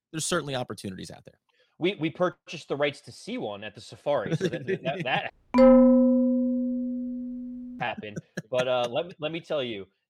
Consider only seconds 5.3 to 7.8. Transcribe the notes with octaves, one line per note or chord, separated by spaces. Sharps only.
B3 C5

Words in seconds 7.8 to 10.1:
happened. But uh, let me let me tell you,